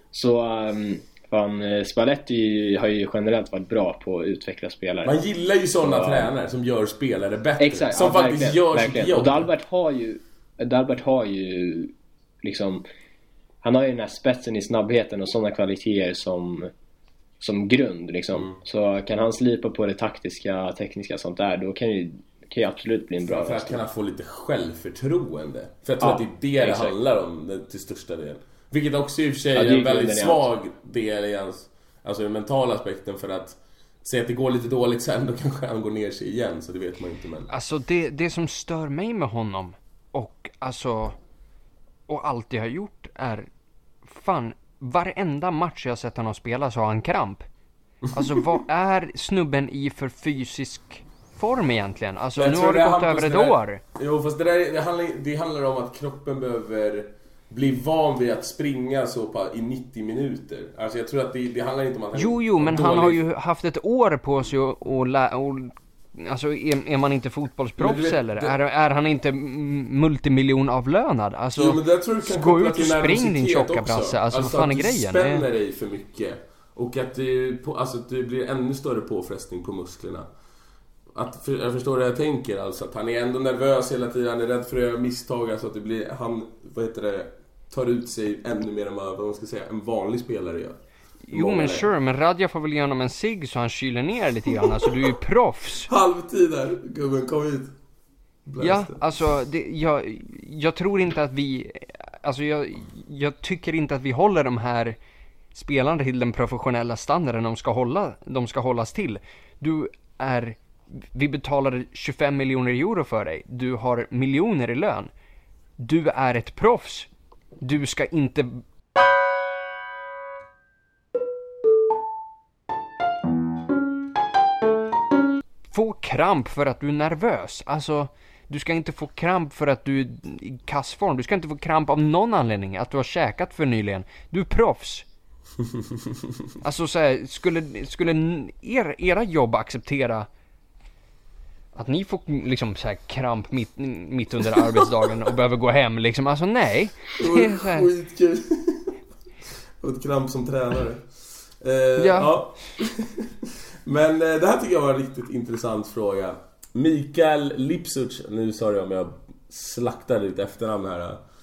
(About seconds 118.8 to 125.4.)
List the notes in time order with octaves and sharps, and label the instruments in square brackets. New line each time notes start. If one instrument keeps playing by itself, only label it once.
[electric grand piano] C#5 F#5 B5 D#6 G6
[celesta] B4
A4
A5
[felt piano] A5
F5
E2
C#4
G#5
G5
A3
A#5
C#4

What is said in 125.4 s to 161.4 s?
få kramp för att du är nervös. Alltså, du ska inte få kramp för att du är i kassform. Du ska inte få kramp av någon anledning. Att du har käkat för nyligen. Du är proffs. Alltså så här, skulle, skulle er, era jobb acceptera att ni får liksom så här kramp mitt, mitt under arbetsdagen och behöver gå hem liksom? Alltså nej. Det är så här, Skitkul. Och ett kramp som tränare. Eh, ja. Ja. Men eh, det här tycker jag var en riktigt intressant fråga. Mikael Lipsuc, nu sa jag om jag slaktar ditt efternamn här eh,